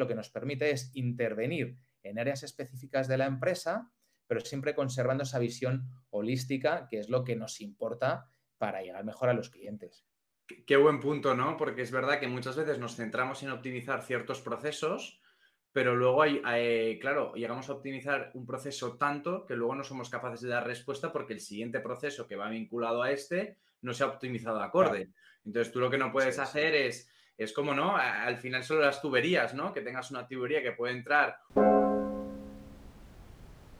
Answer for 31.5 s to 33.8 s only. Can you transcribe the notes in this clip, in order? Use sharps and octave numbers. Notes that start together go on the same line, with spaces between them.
G#3 C#4 G#4 C5 E5 F#5